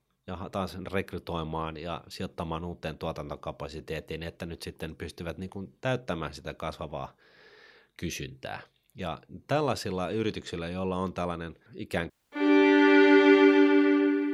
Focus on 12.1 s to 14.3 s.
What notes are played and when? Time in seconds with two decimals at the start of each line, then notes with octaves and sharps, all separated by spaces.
12.35 D4 G4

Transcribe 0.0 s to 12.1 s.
ja taas rekrytoimaan ja sijoittamaan uuteen tuotantokapasiteettiin, että nyt sitten pystyvät niin kuin täyttämään sitä kasvavaa kysyntää. Ja tällaisilla yrityksillä, joilla on tällainen ikään